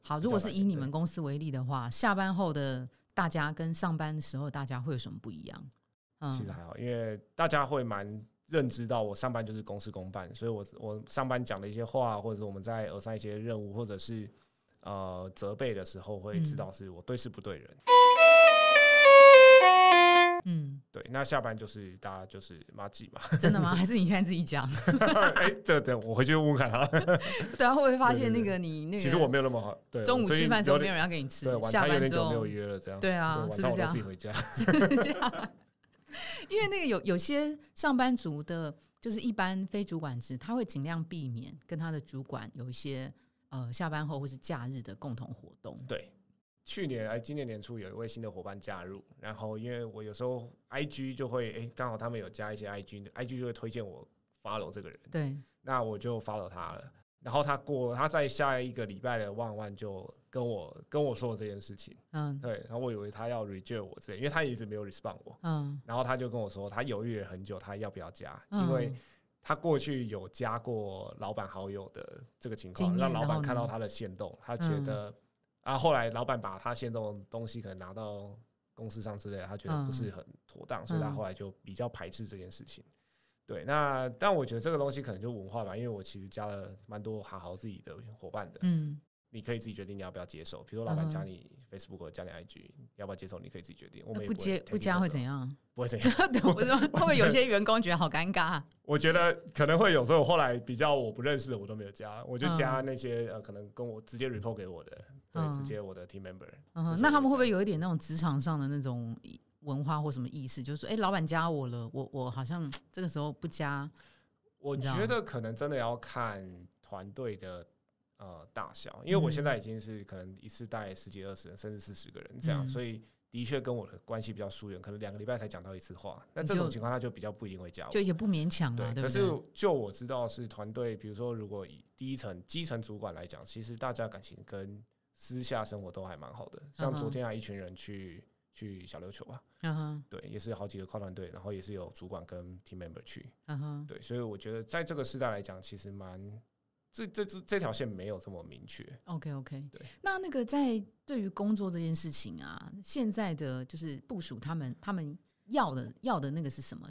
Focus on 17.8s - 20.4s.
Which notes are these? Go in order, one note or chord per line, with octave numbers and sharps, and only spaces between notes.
B4
E5
D#5
D5
C#5
C5
F#4
F4